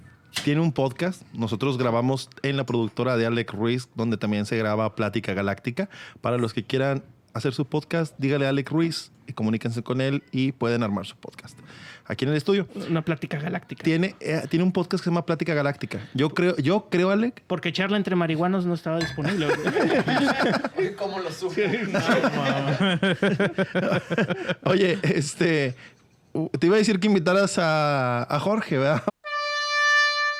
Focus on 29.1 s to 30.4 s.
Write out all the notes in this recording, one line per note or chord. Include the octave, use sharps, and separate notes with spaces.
D5